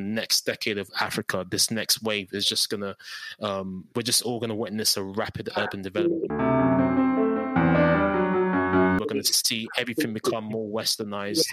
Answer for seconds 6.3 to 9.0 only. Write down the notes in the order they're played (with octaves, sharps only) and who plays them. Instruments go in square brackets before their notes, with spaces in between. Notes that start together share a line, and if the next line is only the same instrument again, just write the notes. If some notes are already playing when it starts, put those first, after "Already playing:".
Already playing: [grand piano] D2
C3
F#2
C4
C4
A3
C4
E2
D4
G3
F#3
F#3
F#2
F#2